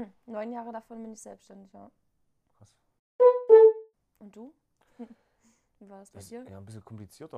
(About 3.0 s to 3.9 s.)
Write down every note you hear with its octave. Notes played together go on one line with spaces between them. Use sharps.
B4
A4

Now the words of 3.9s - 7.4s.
Und du? Wie war das bei Das dir? ja ein bisschen komplizierter.